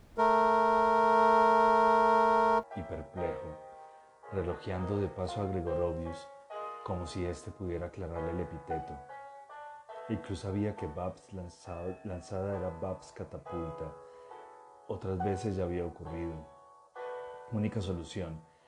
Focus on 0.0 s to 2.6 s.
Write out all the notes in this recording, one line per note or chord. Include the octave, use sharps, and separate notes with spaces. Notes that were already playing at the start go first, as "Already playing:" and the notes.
A3 A#4